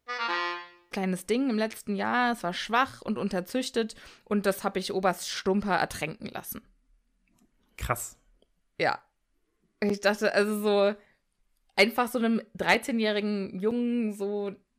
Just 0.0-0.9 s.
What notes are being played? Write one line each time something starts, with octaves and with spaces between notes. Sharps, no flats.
B3
A#3
F3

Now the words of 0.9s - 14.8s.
kleines Ding im letzten Jahr, es war schwach und unterzüchtet und das habe ich Oberst Stumper ertränken lassen. Krass. Ja. Ich dachte, also so einfach so einem 13-jährigen Jungen so